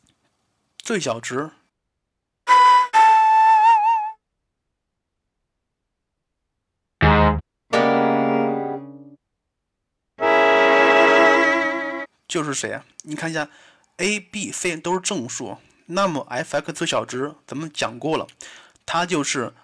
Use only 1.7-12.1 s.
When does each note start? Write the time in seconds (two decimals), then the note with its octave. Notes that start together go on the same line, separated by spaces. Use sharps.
2.48 B5
2.94 A5
7.02 D#2 G#2
7.73 C#3 G3 G#3 A#3 B3 D4 A#4
10.22 C#4 E4 G#4 A#4 E5